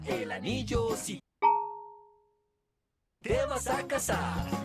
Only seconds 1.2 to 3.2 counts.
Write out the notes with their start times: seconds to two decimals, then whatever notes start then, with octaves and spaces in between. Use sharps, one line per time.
1.42 G#4 A5 A#5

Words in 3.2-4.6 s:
te vas a casar.